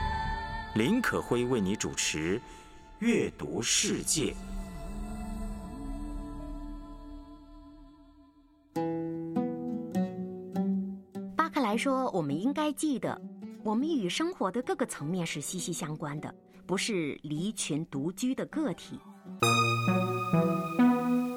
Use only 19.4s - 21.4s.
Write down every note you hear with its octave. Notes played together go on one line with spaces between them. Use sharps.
A#2 D#6
F#3
E3
B3